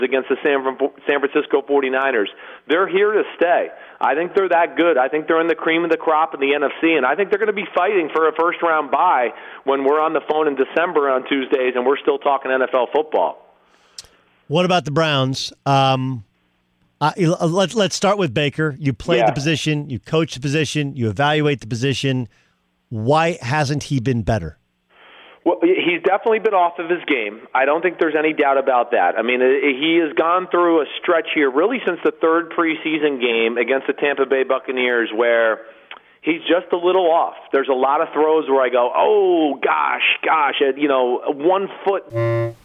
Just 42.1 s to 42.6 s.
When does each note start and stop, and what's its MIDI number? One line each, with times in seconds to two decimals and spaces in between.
42.13 42.45 46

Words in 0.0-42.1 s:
against the San San Francisco 49ers. They're here to stay. I think they're that good. I think they're in the cream of the crop in the NFC, and I think they're going to be fighting for a first round bye when we're on the phone in December on Tuesdays and we're still talking NFL football. What about the Browns? Um, uh, let's let's start with Baker. You played Yeah. the position, you coach the position, you evaluate the position. Why hasn't he been better? Well, he's definitely been off of his game. I don't think there's any doubt about that. I mean, he has gone through a stretch here, really since the third preseason game against the Tampa Bay Buccaneers, where he's just a little off. There's a lot of throws where I go, oh gosh, gosh, you know, one foot